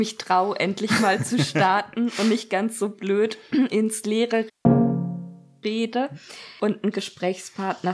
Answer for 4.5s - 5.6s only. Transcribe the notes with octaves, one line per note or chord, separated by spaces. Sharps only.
C#3 F3 A#3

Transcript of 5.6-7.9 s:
rede und einen Gesprächspartner